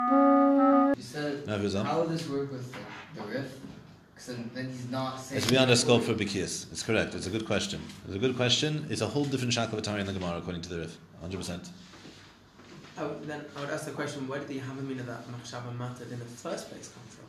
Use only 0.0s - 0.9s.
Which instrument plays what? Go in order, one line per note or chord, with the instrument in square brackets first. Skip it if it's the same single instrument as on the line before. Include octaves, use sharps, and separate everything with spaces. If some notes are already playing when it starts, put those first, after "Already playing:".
Already playing: [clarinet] B3
[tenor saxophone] C#4
[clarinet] C4
B3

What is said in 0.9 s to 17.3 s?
You said, No, it was on. how would this work with the, the Rif? Because then, then he's not saying. It's beyond our scope for Bikiyas. It's correct. It's a good question. It's a good question. It's a whole different shakavatari in the Gemara according to the Rif. 100%. I would, then I would ask the question: Where did the Havamina that Machshava mattered in the first place come from?